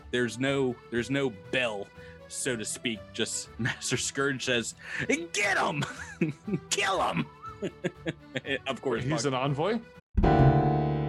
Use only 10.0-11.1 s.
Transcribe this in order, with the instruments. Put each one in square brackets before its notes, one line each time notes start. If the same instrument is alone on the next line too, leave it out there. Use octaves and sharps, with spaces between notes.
[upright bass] F#3
[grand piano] D2 D3 A#3 E4 G4 [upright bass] E3
[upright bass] C#3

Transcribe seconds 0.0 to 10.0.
There's no there's no bell, so to speak. Just Master Scourge says, Get him! Kill him! of course, He's an envoy.